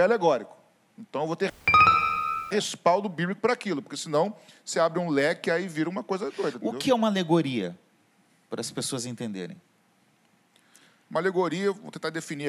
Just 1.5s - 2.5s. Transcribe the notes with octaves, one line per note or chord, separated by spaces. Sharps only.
D7
D#6
D#7
E6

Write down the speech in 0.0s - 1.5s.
alegórico. Então eu vou É. ter